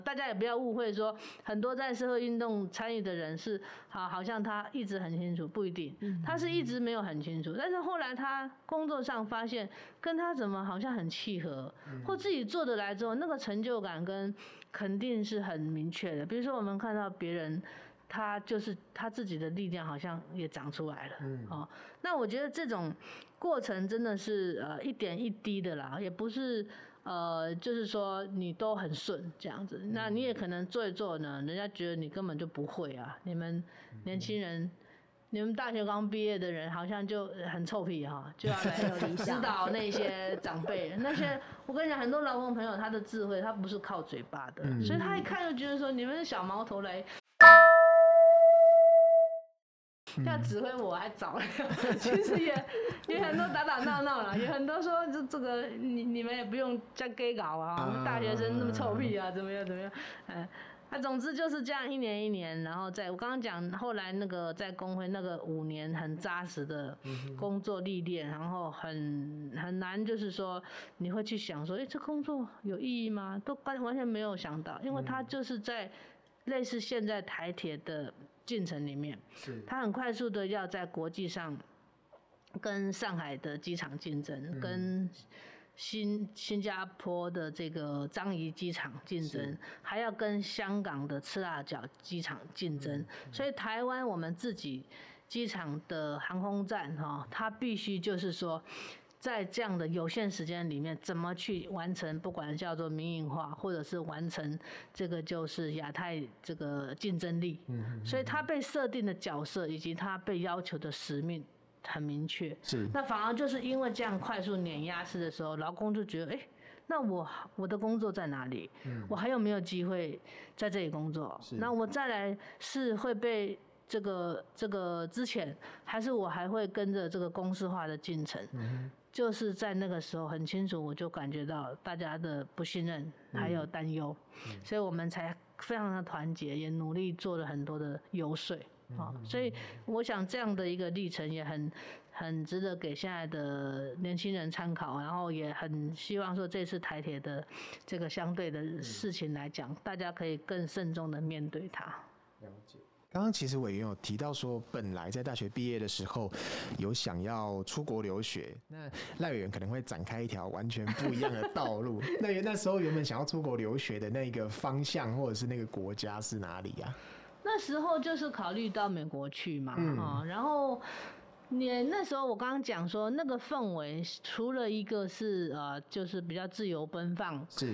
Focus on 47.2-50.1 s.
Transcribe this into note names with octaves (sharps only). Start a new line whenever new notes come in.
E5 B5 E6 A6